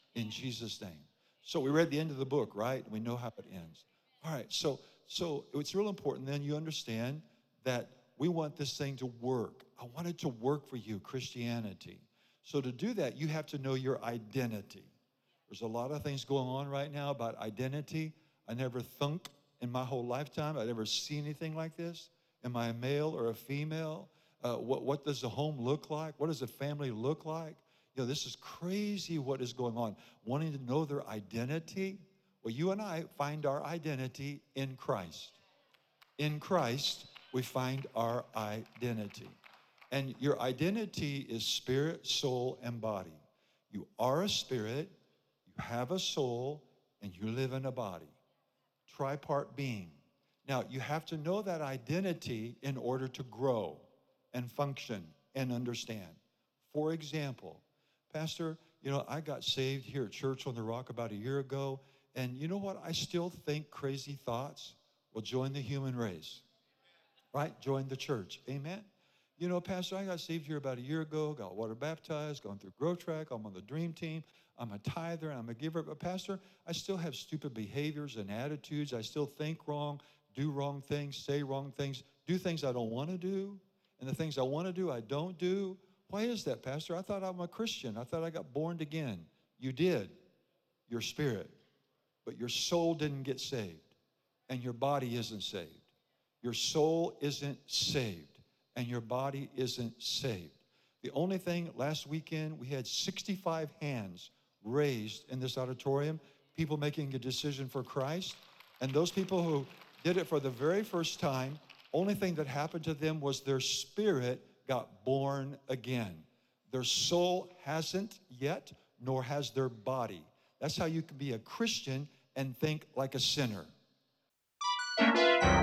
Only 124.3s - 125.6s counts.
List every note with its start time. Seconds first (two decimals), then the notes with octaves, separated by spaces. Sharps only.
124.61 B5 D6
124.79 F#6
124.97 A3 A#3 C#4 D4 A#4 E5
125.14 F4 B4 E5 F5
125.40 C2 F2 D#3 F#3 G5 B6